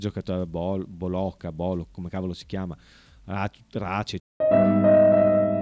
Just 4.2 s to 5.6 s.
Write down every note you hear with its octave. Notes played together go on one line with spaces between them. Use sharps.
D#5
G#2 G3 B3 E5
D#5
E5
D#5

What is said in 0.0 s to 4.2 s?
giocatori Bol, Bolocca Bolo come cavolo si chiama Racic,